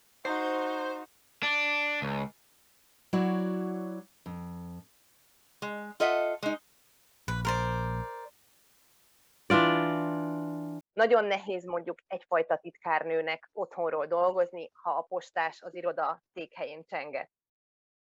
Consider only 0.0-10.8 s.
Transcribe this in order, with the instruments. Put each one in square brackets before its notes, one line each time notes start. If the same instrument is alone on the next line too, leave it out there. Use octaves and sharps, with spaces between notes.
[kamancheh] D#4 F#4 [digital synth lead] C5
[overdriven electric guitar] D4
C#2
[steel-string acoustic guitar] F#3 E4 F#4 C#5 D5
F2
[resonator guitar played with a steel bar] G#3
F4 A4 D#5 E5 F#5
G#3 D#4
[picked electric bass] A#1 [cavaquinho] B4
[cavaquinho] A#4 C5 D5
[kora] E3 D4 F4 D5